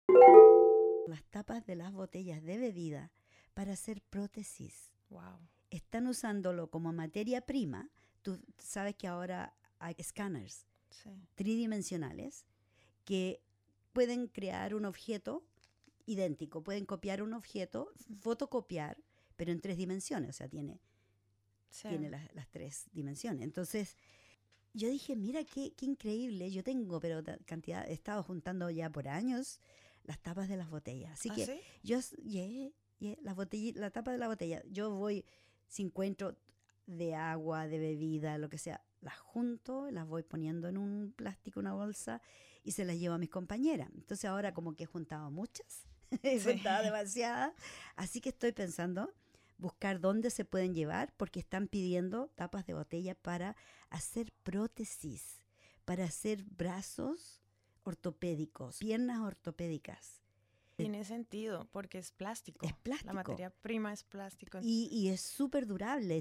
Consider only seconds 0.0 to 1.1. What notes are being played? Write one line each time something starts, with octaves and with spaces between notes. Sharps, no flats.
F#4
B4
G5
F4
A4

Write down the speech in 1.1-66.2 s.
las tapas de las botellas de bebida para hacer prótesis. Wow. Están usándolo como materia prima. Tú sabes que ahora hay escáneres Sí. tridimensionales que pueden crear un objeto idéntico, pueden copiar un objeto, fotocopiar, pero en tres dimensiones, o sea, tiene, Sí. tiene las, las tres dimensiones. Entonces, yo dije, mira qué, qué increíble, yo tengo, pero cantidad, he estado juntando ya por años las tapas de las botellas. Así ¿Ah, que sí? yo, yeah, yeah, la, botella, la tapa de la botella, yo voy, si encuentro de agua, de bebida, lo que sea, las junto, las voy poniendo en un plástico, una bolsa y se las llevo a mis compañeras. Entonces ahora como que he juntado muchas, he Sí. juntado demasiadas, así que estoy pensando buscar dónde se pueden llevar porque están pidiendo tapas de botella para hacer prótesis, para hacer brazos ortopédicos, piernas ortopédicas. Tiene sentido porque es plástico. Es plástico. La materia prima es plástico. Y, y es súper durable.